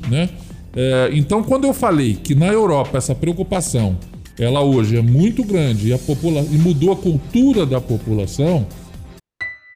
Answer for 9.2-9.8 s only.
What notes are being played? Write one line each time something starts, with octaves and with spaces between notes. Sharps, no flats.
B6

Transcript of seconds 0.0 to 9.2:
Né? É, então, quando eu falei que na Europa essa preocupação ela hoje é muito grande e, a popula e mudou a cultura da população,